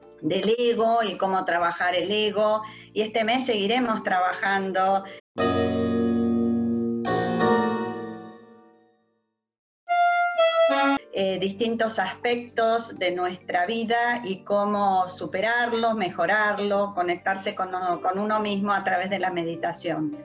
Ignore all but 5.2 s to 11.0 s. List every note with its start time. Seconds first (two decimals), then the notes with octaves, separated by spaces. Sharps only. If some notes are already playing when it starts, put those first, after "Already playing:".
5.38 F#2 A#2 D#5 B5
7.05 A#1 F#4 G5
7.40 A2 F#4 A#4 D5
9.90 F5
10.38 E5
10.70 C#4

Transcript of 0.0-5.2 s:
del ego y cómo trabajar el ego. Y este mes seguiremos trabajando